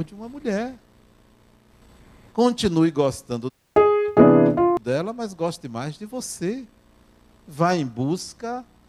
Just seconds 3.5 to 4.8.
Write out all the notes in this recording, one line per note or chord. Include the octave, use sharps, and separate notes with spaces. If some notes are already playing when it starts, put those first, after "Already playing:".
G#4
C3 E3 B3 D4 G#4
F4